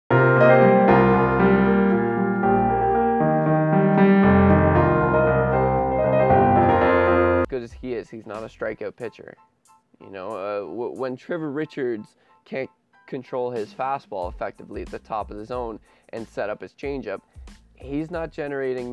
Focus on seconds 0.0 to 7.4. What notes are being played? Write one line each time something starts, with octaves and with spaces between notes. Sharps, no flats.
C3 F4 A#4
A#3 D#5
G4 C5
G3
C2 F4 A#4
C2
G3
A#3
A#2
G3
A#1 G4
A#3
G4
A#3
D#3
D#3
G3
G3
F1
D#3
C2 F4 A#4
C2
A#4 D#5
C2
C2 G4 C5
C2
C5
D#5
C2 C5
D#5
G4 C5
G1 G4
F2
F4 A#4
F2
F2